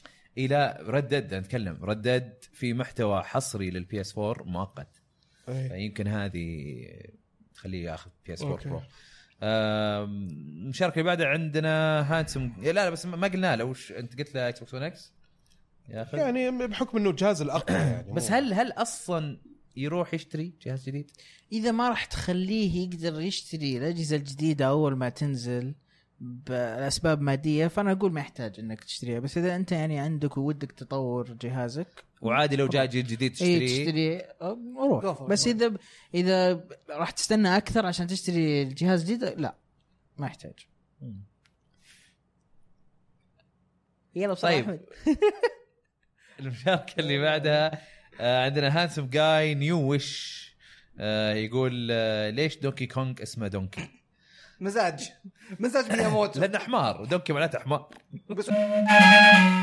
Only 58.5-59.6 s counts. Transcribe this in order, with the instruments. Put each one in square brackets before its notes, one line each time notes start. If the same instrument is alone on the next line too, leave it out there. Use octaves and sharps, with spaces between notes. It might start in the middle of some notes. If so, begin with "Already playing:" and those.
Already playing: [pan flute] G#3
[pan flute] G#3 [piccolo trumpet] G#5
[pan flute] F#3
G#3
G#3
F#3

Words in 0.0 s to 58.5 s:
اي لا ردد نتكلم ردد في محتوى حصري لل PS 4 مؤقت. فيمكن هذه تخليه ياخذ PS 4 okay. Pro المشاركة اللي بعدها عندنا Handsome لا لا بس ما قلنا له. وش أنت قلت له Xbox 1 X ياخذ يعني بحكم إنه الجهاز الأقوى يعني بس هل هل أصلا يروح يشتري جهاز جديد؟ إذا ما راح تخليه يقدر يشتري الأجهزة الجديدة أول ما تنزل بأسباب مادية فأنا أقول ما يحتاج إنك تشتريها. بس إذا أنت يعني عندك وودك تطور جهازك وعادي لو جاء جيل جديد اي تشتريه. تشتري أه، روح. بس إذا إذا راح تستنى أكثر عشان تشتري الجهاز جديد لا ما يحتاج. يلا بصراحة. طيب. المشاركة اللي بعدها آه، عندنا Handsome Guy نيو ويش يقول آه، ليش Donkey Kong اسمه Donkey؟ مزاج. مزاج مياموتو. لأنه حمار. و Donkey معناته حمار. بس